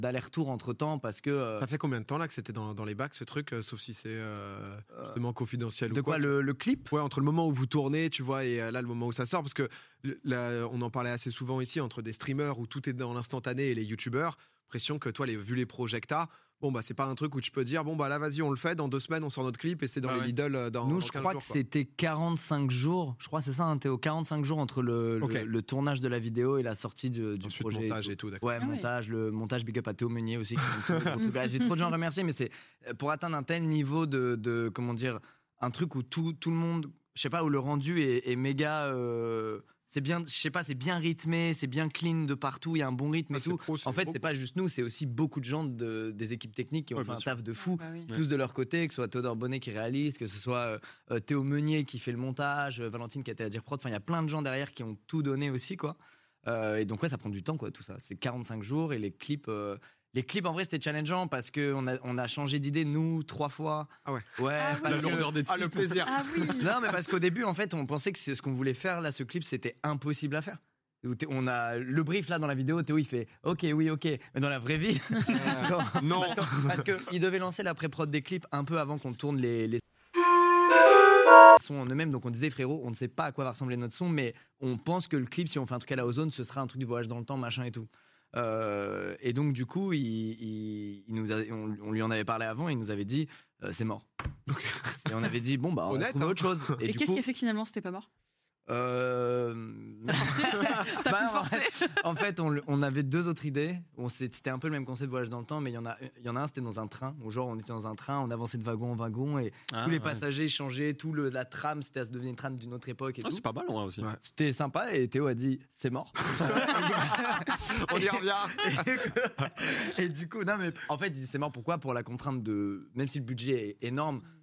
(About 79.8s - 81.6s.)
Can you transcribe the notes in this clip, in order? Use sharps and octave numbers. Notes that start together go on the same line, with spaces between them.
F4
E4 B4 C5
G4 G#4 B4
E4 A#4 C#5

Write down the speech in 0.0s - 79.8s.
d'allers-retours entre temps parce que. euh, Ça fait combien de temps là que c'était dans, dans les bacs ce truc, euh, sauf si c'est euh, justement confidentiel de ou quoi le, le clip? Ouais, entre le moment où vous tournez, tu vois, et là le moment où ça sort, parce que là, on en parlait assez souvent ici entre des streamers où tout est dans l'instantané et les youtubeurs. Que toi, les, vu les projets que t'as, bon bah c'est pas un truc où tu peux dire bon bah là vas-y on le fait dans deux semaines on sort notre clip et c'est dans Ah les ouais. Lidl euh, dans Nous, dans je 15 crois jours, que c'était 45 jours. Je crois c'est ça, hein, Théo. 45 jours entre le, le- tournage de la vidéo et la sortie du, du Ensuite, projet. et montage tout. et tout, d'accord. Ouais, Ah ouais. montage, le montage big up à Théo Meunier aussi. J'ai trop de gens à remercier, mais c'est euh, pour atteindre un tel niveau de, de comment dire, un truc où tout, tout le monde, je sais pas, où le rendu est, est méga. euh, c'est bien, je sais pas, c'est bien rythmé, c'est bien clean de partout, il y a un bon rythme Ah, et c'est tout. pro, En fait, c'est pas juste nous, c'est aussi beaucoup de gens de, des équipes techniques qui ont Ouais, fait bien un sûr. taf de fou Bah oui. tous de leur côté, que ce soit Théodore Bonnet qui réalise, que ce soit euh, euh, Théo Meunier qui fait le montage, euh, Valentine qui a été à dire prod. Enfin, il y a plein de gens derrière qui ont tout donné aussi, quoi. Euh, et donc, ouais, ça prend du temps, quoi, tout ça. C'est 45 jours et les clips. Les clips, en vrai, c'était challengeant parce qu'on a, on a changé d'idée, nous, trois fois. Ah ouais. Ouais, Ah oui. parce La que- lourdeur des Ah le plaisir. Ah oui. Non, mais parce qu'au début, en fait, on pensait que c'est ce qu'on voulait faire, là, ce clip, c'était impossible à faire. On a le brief là dans la vidéo, Théo il fait OK, oui, OK, mais dans la vraie vie, quand- non. parce qu'il devait lancer la pré-prod des clips un peu avant qu'on tourne les, les